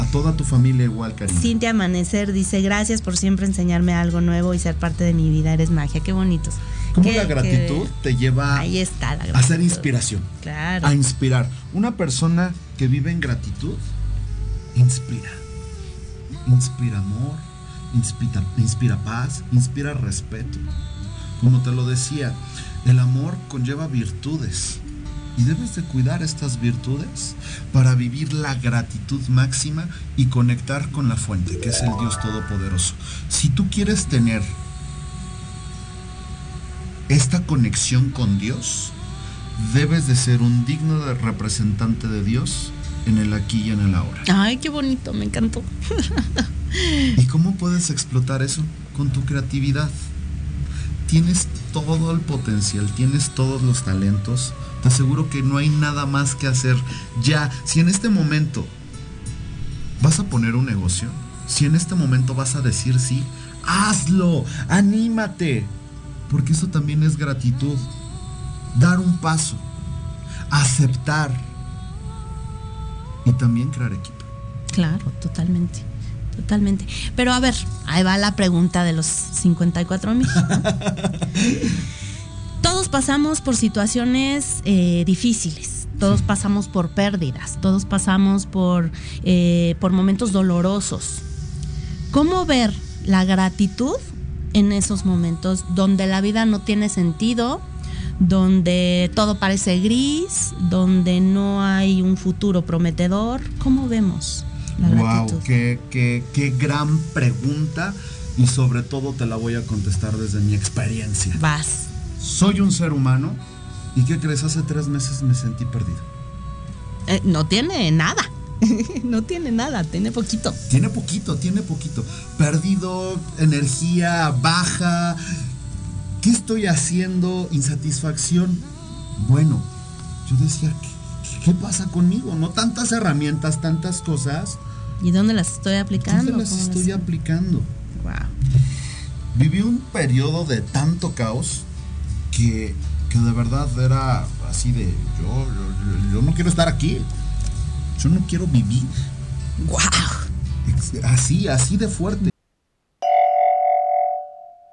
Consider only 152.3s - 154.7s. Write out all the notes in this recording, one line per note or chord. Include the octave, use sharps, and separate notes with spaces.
D5 F5 F#5